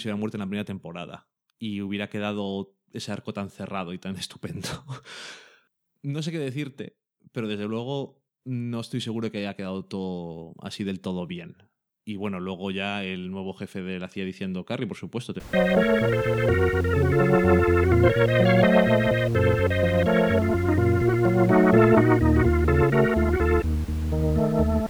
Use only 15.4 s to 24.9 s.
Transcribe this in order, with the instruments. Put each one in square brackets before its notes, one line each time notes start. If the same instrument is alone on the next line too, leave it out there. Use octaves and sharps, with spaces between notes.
[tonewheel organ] F#3 C5 D#5
A3 A#4 C#5
A#2 A#4
A4 C5
A#2
C5
F2 F#4 A#4
F2
A#4
C#3 A4
F#4
F4 A4
F#3
F2
F2
F#4
A#2 F4
C5
A#4 C#5
A#2
C5 D#5
F#3
C#5 F5
A3 C5 D#5
A#2
A#2
F#2 A4 C5
F#2
C5 D#5
F3
A3 A#4 C#5
F#2
F4
F#2
D#4
A#2 F4
A#2
F#4
F4
F#3
A3 D#4 F#4
A#2 F4 A4
A#2 D#4 F#4
D#2 D#4
F#4
D#2 F4
C#3 F4 A4
A3 F#4 A#4
D#2 F4
F#4
D#2 F4 A4
D#2
D#2
D#3
A3
D#2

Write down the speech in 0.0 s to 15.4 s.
se hubiera muerto en la primera temporada y hubiera quedado ese arco tan cerrado y tan estupendo. no sé qué decirte, pero desde luego no estoy seguro de que haya quedado todo así del todo bien. Y bueno, luego ya el nuevo jefe de la CIA diciendo, Carrie, por supuesto, te